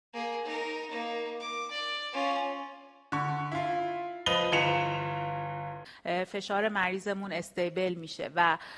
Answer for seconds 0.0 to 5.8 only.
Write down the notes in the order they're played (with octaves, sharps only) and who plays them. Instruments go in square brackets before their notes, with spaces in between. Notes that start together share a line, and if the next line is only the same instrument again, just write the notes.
[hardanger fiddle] A#3 G#4
D#4 A#4
A#3 D#4
D6
D5
C#4 F4
[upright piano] D3 C#6
E4 F4
F3 B4 D#5 B5 F7 G7
G1 E3 F4 C#7 E7 F7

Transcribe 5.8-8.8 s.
فشار مریضمون استیبل میشه و